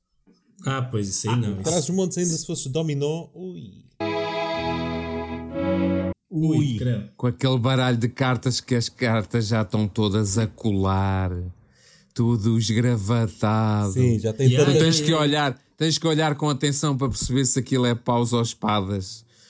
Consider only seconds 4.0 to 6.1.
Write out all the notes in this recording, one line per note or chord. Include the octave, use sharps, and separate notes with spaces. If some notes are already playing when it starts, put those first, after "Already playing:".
Already playing: G#2 E3 E4 G#4
E2 B2
F#2 E3 C#4 E4